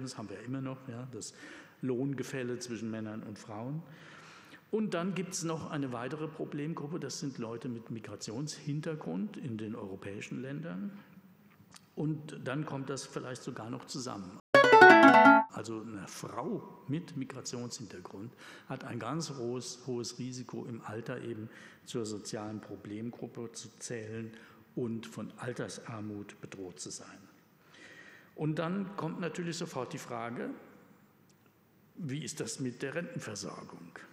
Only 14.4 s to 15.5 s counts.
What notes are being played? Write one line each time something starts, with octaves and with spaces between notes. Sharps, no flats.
C#5
B4
A4
F#4
A3 E4
C#4
B3
A3
C#4